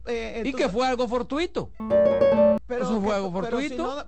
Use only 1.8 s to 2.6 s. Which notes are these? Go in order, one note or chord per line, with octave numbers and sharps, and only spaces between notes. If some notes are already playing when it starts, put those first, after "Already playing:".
Already playing: A3
F#2 D5
C#5
F#2
C#5
A3 D5